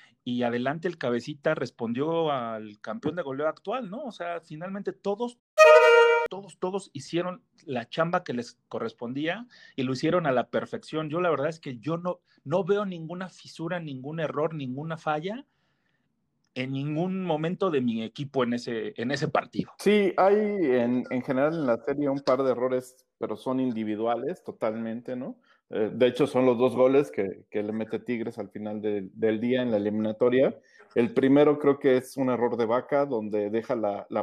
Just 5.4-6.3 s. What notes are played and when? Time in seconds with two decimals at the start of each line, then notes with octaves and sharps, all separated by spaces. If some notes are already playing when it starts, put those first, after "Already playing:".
5.58 D#5
5.66 A#4
5.73 B4
5.81 A#4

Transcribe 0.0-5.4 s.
y adelante el cabecita respondió al campeón de goleo actual, ¿no? O sea, finalmente todos,